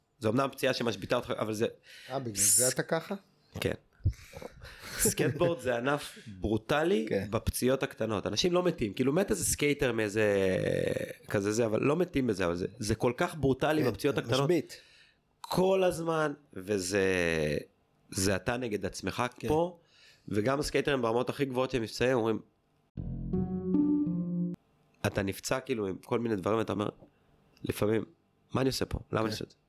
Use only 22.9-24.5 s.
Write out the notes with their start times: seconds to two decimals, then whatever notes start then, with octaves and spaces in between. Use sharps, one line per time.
22.97 F1
23.33 F#3
23.74 D4
24.06 F3